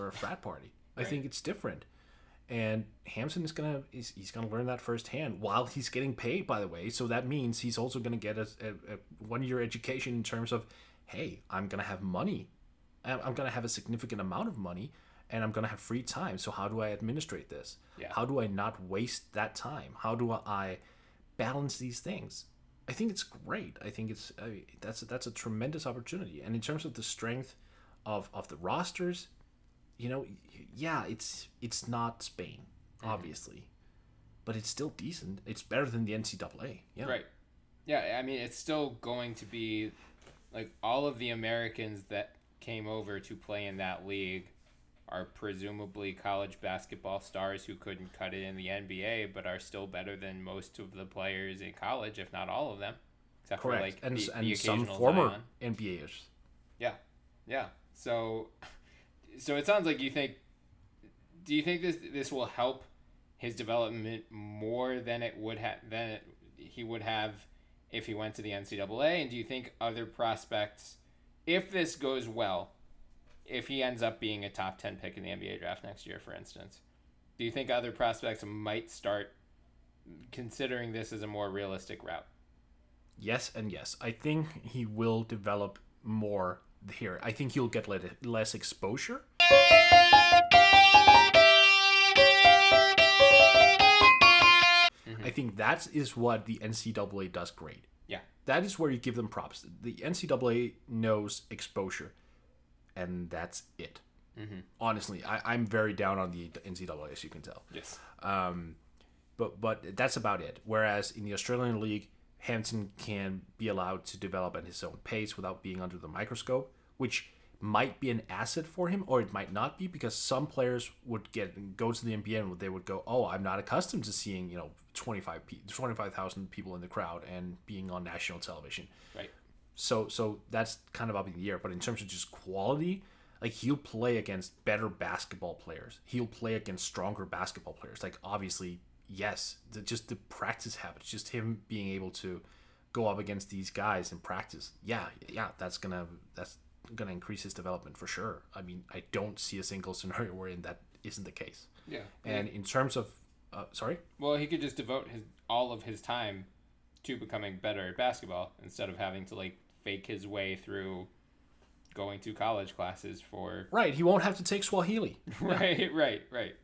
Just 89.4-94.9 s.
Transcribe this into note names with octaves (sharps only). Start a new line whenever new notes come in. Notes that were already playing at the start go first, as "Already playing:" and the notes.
Already playing: F4
C#5
E5
F5
G#5
F5
G4 F5
G5
G#5
G#5
A#5
G4 E5
G4 C#5
F5
E5
G4 E5
C#5
C#5
E5
E5
F5
G#4 G5
C6
F4 C#6
F4 C6
F4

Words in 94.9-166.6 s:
Mm-hmm. I think that is what the NCAA does great. Yeah. That is where you give them props. The NCAA knows exposure, and that's it. Mm-hmm. Honestly, I, I'm very down on the NCAA, as you can tell. Yes. Um, but but that's about it. Whereas in the Australian League, Hampton can be allowed to develop at his own pace without being under the microscope, which might be an asset for him or it might not be because some players would get go to the NBA and they would go, "Oh, I'm not accustomed to seeing, you know, 25 25,000 people in the crowd and being on national television." Right. So so that's kind of up in the air, but in terms of just quality, like he'll play against better basketball players. He'll play against stronger basketball players. Like obviously yes, the, just the practice habits, just him being able to go up against these guys and practice. Yeah, yeah, that's gonna that's gonna increase his development for sure. I mean, I don't see a single scenario wherein that isn't the case. Yeah. And in terms of, uh, sorry. Well, he could just devote his all of his time to becoming better at basketball instead of having to like fake his way through going to college classes for right he won't have to take swahili right right right